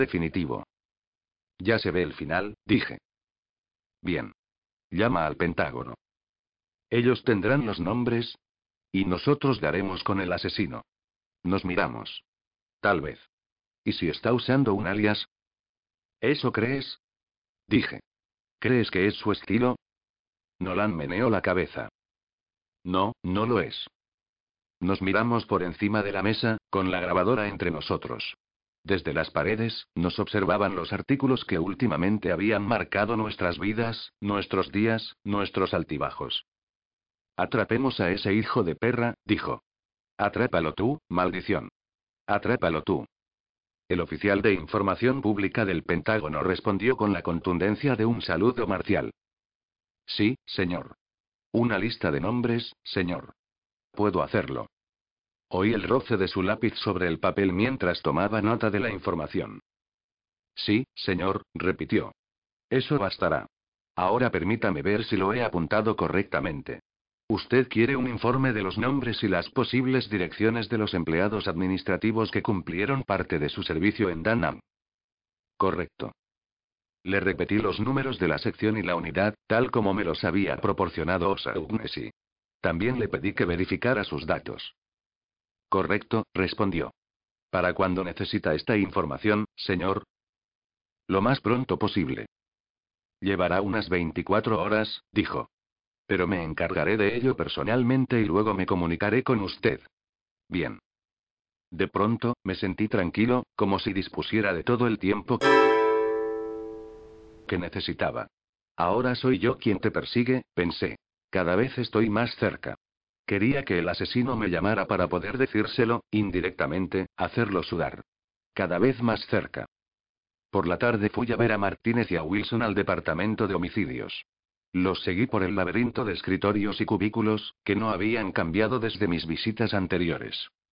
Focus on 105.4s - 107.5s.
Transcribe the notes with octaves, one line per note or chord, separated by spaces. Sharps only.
E4 G4 A4 C#5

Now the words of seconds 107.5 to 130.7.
que necesitaba. Ahora soy yo quien te persigue, pensé. Cada vez estoy más cerca. Quería que el asesino me llamara para poder decírselo, indirectamente, hacerlo sudar. Cada vez más cerca. Por la tarde fui a ver a Martínez y a Wilson al departamento de homicidios. Los seguí por el laberinto de escritorios y cubículos, que no habían cambiado desde mis visitas anteriores.